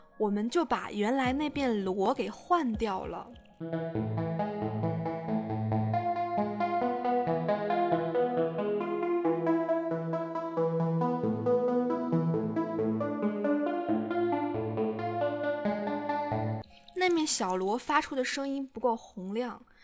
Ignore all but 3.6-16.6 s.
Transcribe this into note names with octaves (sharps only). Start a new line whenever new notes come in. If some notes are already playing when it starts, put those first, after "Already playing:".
Already playing: E3
E3
A2
E3
G#3
A2
E3
E3
A2
A2
A2
F4
F4
G#3
F4
B3
B3
E3
G#3
F4
E3
B3
E3
G#3
F4
F4
E3
E4
E4
E3
E4
E4
E3
E3
B3
A2
B3
B3
E4
E3
A2
E4
A2
D4
G#3
D4
F4
A2
F4
D4
A2
A2
F4
D4
D4
G#3
D4
D4
A2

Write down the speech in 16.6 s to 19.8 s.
那面小锣发出的声音不够洪亮，